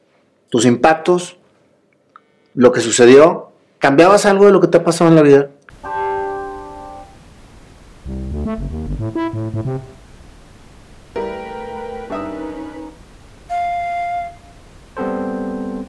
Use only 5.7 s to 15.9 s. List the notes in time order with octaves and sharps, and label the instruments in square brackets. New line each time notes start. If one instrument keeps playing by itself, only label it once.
[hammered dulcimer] D4 G4 C5
[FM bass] C2
D2
A3
F#1
D#2
G1
A2
E4
A2
A2
C3
[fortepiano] G3 E4 [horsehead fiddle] A3 G5 [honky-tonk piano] A#4 [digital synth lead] B4
[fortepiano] G2 E5 D#6 [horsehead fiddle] C#4 D#4
[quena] F5
[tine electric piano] G3 B3 C4 A4 C5